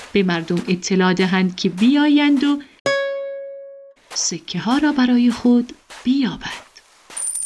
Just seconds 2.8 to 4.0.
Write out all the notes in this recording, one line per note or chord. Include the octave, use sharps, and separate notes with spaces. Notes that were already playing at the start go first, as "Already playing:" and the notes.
C#5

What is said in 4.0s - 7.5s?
سکه ها را برای خود بیابند.